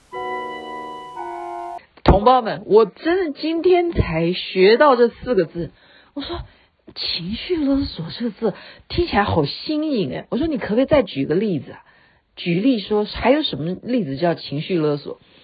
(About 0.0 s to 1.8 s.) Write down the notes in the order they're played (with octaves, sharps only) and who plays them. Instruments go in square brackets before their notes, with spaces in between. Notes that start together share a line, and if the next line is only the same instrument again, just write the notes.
[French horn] D#2 [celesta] F#4 B4 F#5 [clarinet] B5
[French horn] F4 [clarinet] F#5 [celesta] G#5 A#5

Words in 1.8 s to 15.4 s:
同胞们，我真的今天才学到这四个字。我说情绪勒索这个字听起来好新颖诶。我说你可不可以再举个例子啊？举例说还有什么例子叫情绪勒索？